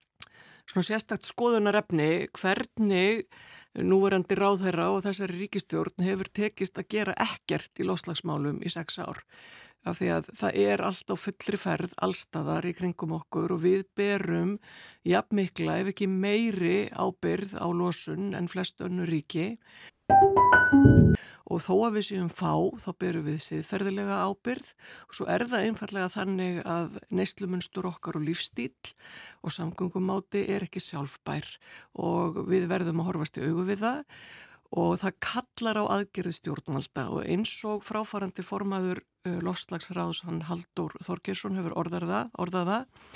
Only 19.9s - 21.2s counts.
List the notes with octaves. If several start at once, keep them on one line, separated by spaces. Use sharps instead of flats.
G5
G4
B5
F#6
C#4
B1
D#1